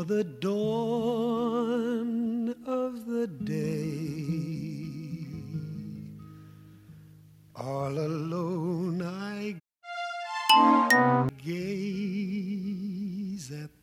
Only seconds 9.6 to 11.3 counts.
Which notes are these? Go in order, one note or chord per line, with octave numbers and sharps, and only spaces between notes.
F5
A5 C6
A#3 C#4 D#4 A5 C6 F#7
C3 B3 A#6